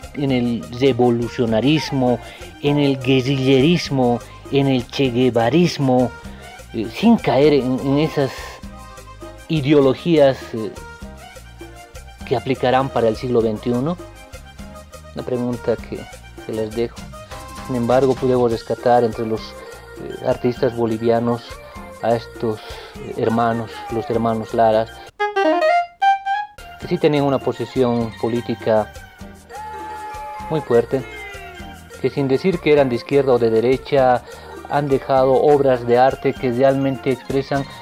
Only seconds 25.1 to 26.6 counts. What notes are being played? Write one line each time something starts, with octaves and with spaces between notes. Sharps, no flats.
G#4
G4
D#4
F4
D#5
F5
G5
G5
G#5